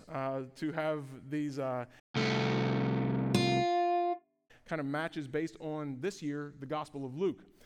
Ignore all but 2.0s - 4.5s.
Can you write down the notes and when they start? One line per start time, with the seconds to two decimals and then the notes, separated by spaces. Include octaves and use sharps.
2.16 C2 A3
3.34 F4